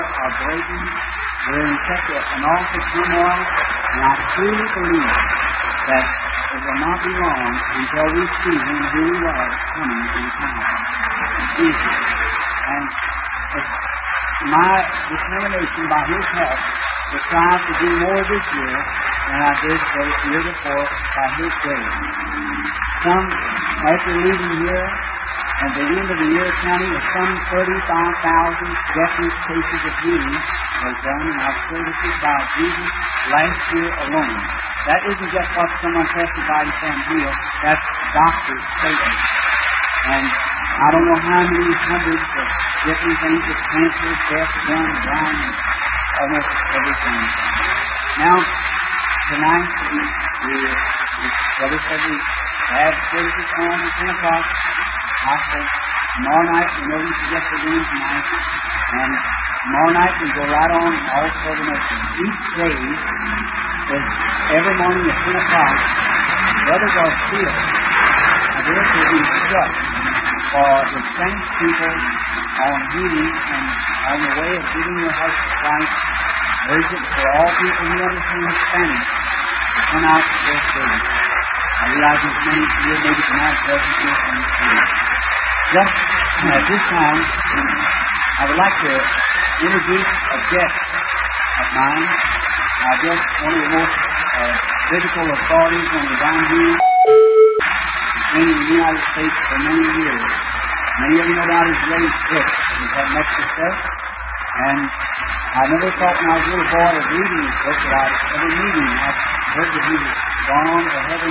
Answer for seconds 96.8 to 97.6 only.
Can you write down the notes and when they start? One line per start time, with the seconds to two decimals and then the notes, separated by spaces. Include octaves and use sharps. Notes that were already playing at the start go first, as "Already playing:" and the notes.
Already playing: F#5
97.06 A4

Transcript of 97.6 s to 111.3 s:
has been in the United States for many years. Many of you know about his raised books. He's had much success. And I never thought when I was a little boy of reading his book that I'd ever meet him. I heard that he was gone to heaven